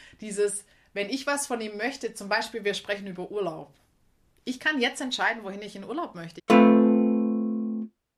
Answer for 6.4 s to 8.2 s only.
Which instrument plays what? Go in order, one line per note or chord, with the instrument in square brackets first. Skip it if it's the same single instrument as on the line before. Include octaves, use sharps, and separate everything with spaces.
[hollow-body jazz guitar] A3 C4 F4 B4